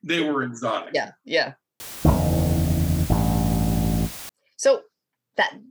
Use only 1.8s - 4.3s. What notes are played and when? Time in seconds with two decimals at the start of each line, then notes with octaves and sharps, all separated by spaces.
2.05 F#1 B1 E2 D#3
3.10 A1 G2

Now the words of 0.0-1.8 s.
They were exotic. Yeah, yeah.